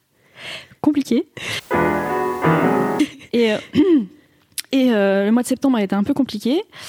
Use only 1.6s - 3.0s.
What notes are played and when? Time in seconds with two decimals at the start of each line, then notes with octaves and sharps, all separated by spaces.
1.71 E2 G#3 D4 F4 G#4 B4
2.05 B3 F#4
2.42 D#3 E3 B3 D4
2.61 C3 F#3 G#3